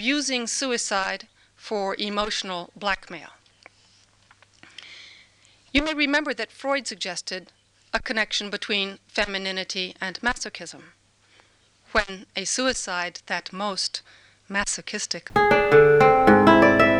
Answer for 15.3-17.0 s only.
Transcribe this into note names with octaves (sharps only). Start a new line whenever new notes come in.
G#4
D4
D3
C4
G#2
E4
D5
E5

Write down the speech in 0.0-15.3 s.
using suicide for emotional blackmail. You may remember that Freud suggested a connection between femininity and masochism when a suicide, that most masochistic